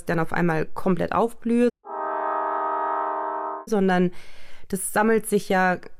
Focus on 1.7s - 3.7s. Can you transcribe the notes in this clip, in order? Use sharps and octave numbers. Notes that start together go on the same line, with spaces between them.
A3 A#3 C4 D#4 G4 G#4